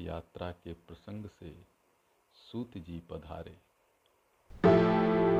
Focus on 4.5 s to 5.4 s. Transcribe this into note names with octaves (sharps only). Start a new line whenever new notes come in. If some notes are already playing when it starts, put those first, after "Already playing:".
A2 F3 A3 E4 G4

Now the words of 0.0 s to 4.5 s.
यात्रा के प्रसंग से सूत जी पधारे।